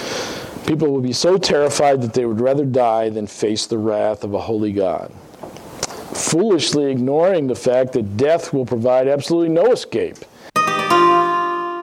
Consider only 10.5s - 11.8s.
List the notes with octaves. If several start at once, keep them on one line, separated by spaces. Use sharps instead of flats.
D#5
G4
D5
F4